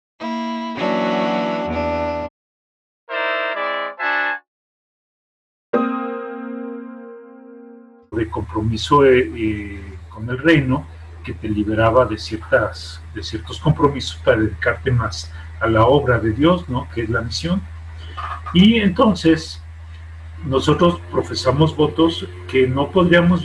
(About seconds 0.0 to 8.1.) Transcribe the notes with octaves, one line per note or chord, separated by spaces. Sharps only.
A#3 E4
E3 F#3 A#3 C#4 D4 F#4
E2 D4
D#4 E4 A#4 C5 D5 E5
G#3 C4 E4 D5
D4 F#4 C5 E5 G#5 A5
A#3 C4 D#6